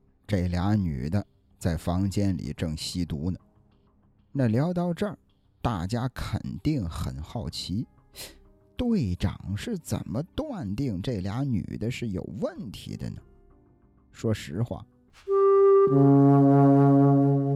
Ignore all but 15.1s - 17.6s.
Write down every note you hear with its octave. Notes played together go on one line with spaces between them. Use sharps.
G4
C#3